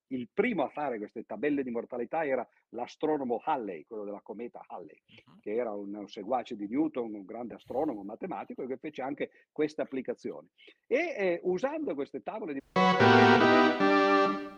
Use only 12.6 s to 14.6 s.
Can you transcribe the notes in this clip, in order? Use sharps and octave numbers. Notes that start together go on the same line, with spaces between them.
F#3 B4 C#5
A2 A#3 B3 F#4 G4
B3 D#4 E4 G4
G3 D4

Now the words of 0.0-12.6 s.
il primo a fare queste tabelle di mortalità era l'astronomo Halley, quello della cometa Halley, uh-huh. che era un, un, seguace di Newton, un grande astronomo matematico, che fece anche queste applicazioni. E eh, usando queste tavole di